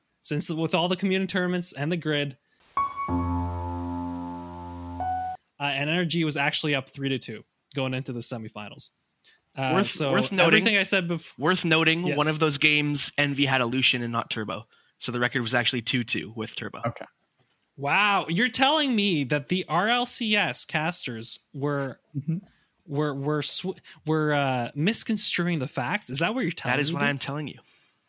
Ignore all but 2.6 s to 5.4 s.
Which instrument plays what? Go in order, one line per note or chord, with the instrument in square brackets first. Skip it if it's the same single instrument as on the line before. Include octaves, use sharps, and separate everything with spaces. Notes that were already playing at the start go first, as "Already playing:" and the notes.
[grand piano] C#6
F2
F#5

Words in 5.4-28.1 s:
uh, and Energy was actually up three to two going into the semifinals. Uh, Worth- so worth noting- everything I said before. Worth noting, Yes. one of those games, Envy had a Lucian and not Turbo. So the record was actually 2 2 with Turbo. okay. Wow, you're telling me that the RLCS casters were Mhm. were were sw- were uh, misconstruing the facts? Is that what you're telling That is me? what dude? I'm telling you.